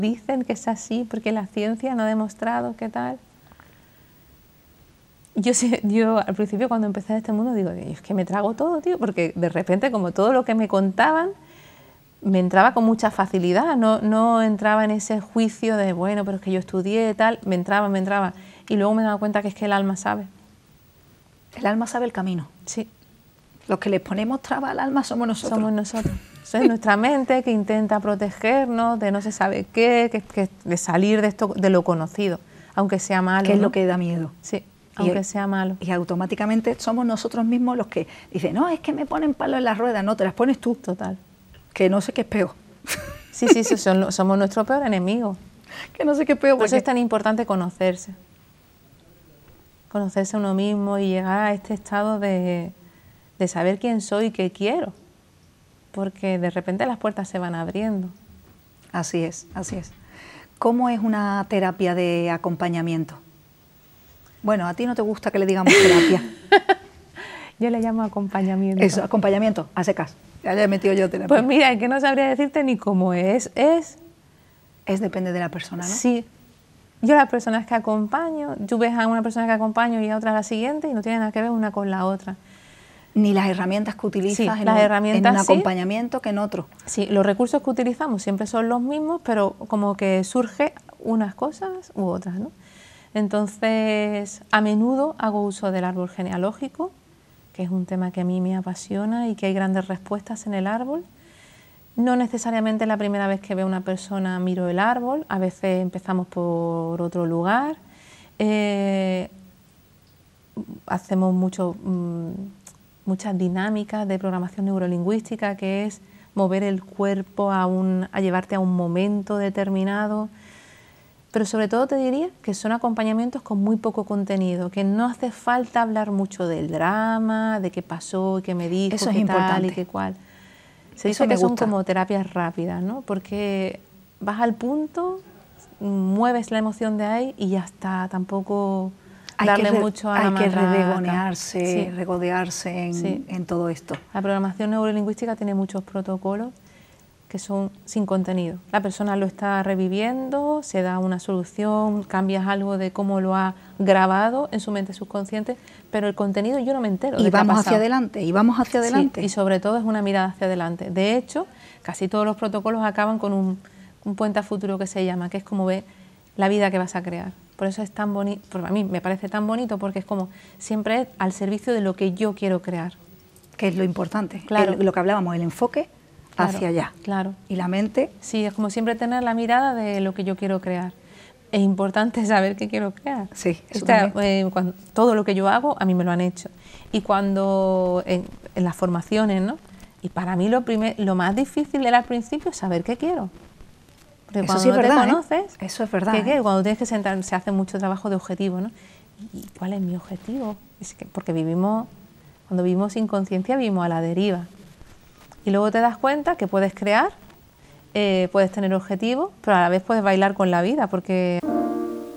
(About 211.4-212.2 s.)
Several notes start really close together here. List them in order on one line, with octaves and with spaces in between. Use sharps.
D#4 D4 A#3 F4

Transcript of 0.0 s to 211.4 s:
dicen que es así, porque la ciencia no ha demostrado qué tal. Yo, yo al principio cuando empecé en este mundo digo, es que me trago todo, tío, porque de repente como todo lo que me contaban me entraba con mucha facilidad, no, no entraba en ese juicio de, bueno, pero es que yo estudié y tal, me entraba, me entraba. Y luego me daba cuenta que es que el alma sabe. El alma sabe el camino. Sí. Los que les ponemos traba al alma somos nosotros. Somos nosotros. es nuestra mente que intenta protegernos de no se sabe qué, de salir de esto, de lo conocido, aunque sea malo. ¿Qué es lo que da miedo? Sí, aunque sea malo. Y automáticamente somos nosotros mismos los que dicen, no, es que me ponen palo en las ruedas, no, te las pones tú. Total. Que no sé qué es peor. Sí, sí, somos nuestro peor enemigo. Que no sé qué es peor. Por eso es tan importante conocerse. Conocerse a uno mismo y llegar a este estado de, de saber quién soy y qué quiero porque de repente las puertas se van abriendo. Así es, así es. ¿Cómo es una terapia de acompañamiento? Bueno, a ti no te gusta que le digamos terapia. yo le llamo acompañamiento. Eso, acompañamiento, a secas. Ya le he metido yo terapia. Pues mira, es que no sabría decirte ni cómo es. Es. Es depende de la persona, ¿no? Sí. Yo las personas que acompaño, tú ves a una persona que acompaño y a otra a la siguiente y no tienen nada que ver una con la otra ni las herramientas que utilizas en, las un, herramientas, en, un, acompañamiento que en otro. Sí, los recursos que utilizamos siempre son los mismos, pero como que surge unas cosas u otras. ¿no? Entonces, a menudo hago uso del árbol genealógico, que es un tema que a mí me apasiona y que hay grandes respuestas en el árbol. No necesariamente la primera vez que veo a una persona miro el árbol, a veces empezamos por otro lugar. Eh, hacemos mucho... Mm, muchas dinámicas de programación neurolingüística, que es mover el cuerpo a, un, a llevarte a un momento determinado. Pero sobre todo te diría que son acompañamientos con muy poco contenido, que no hace falta hablar mucho del drama, de qué pasó, qué me dijo, Eso qué es tal y qué cual. Se dice que son como terapias rápidas, ¿no? Porque vas al punto, mueves la emoción de ahí y ya está, tampoco hay darle que mucho a Hay que regodearse, regodearse en, todo esto. La programación neurolingüística tiene muchos protocolos que son sin contenido. La persona lo está reviviendo, se da una solución, cambias algo de cómo lo ha grabado en su mente subconsciente, pero el contenido yo no me entero. Y vamos hacia adelante, y vamos hacia adelante. y sobre todo es una mirada hacia adelante. De hecho, casi todos los protocolos acaban con un, un puente a futuro que se llama, que es como ve la vida que vas a crear. Por eso es tan bonito, a mí me parece tan bonito porque es como siempre al servicio de lo que yo quiero crear. Que es lo importante, claro. lo que hablábamos, el enfoque hacia allá. Claro. Y la mente. Sí, es como siempre tener la mirada de lo que yo quiero crear. Es importante saber qué quiero crear. Sí, eh, todo lo que yo hago, a mí me lo han hecho. Y cuando en, las formaciones, ¿no? Y para mí lo, primer, lo más difícil era al principio saber qué quiero eso sí es verdad, te ¿eh? conoces, eso es verdad. ¿eh? Cuando tienes que sentar, se hace mucho trabajo de objetivo, ¿no? ¿Y cuál es mi objetivo? Es que, porque vivimos, cuando vivimos sin conciencia, vivimos a la deriva. Y luego te das cuenta que puedes crear eh, puedes tener objetivos, pero a la vez puedes bailar con la vida, porque